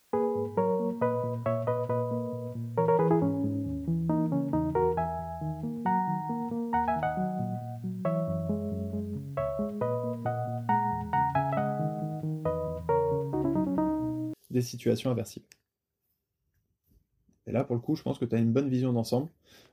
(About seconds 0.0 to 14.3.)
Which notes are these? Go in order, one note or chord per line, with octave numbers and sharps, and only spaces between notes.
A#3 G#4 B4
G#2
F#3 A#4 C#5
A#3
A#2 B4 D#5
A#2
A#2 C#5 E5
A#2 B4 D#5
A#2 B4 D#5
A#3
A#2
A#2
E3 A#4 C#5
A#4 C#5
E3 G#4 B4
E4 G#4
G#2 C#4
G#2
D#2
E3
A#3 D#4
C#3 C#4
E2 D#4
E2 F#4 A#4
E2 E5 G#5
E2
D#3
A#3
F#3 F#5 A#5
D#3
A#3
A#3
D#2 F#5 A#5
E5 G#5
D#3
D#5 F#5
F#3
A#2
A#2
F#3
E3 C#5 E5
F#2
G#3
F#2
G#3
C#3
C#2 C#5 E5
G#3
A#2 B4 D#5
A#3
A#2 D#5 F#5
A#2
G#3 F#5 A#5
E2
C#3 F#5 A#5
C#3 E5 G#5
E5
G#3 D#5 F#5
D#3
D#3
D#3
E2 B4 D#5
E2
C#3 A#4 C#5
C#3
C#2 D#4 F#4
C#4 E4
F#3 D#4
C#4
C#2 D#4
B2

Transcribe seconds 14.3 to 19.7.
des situations aversives. Et là, pour le coup, je pense que tu as une bonne vision d'ensemble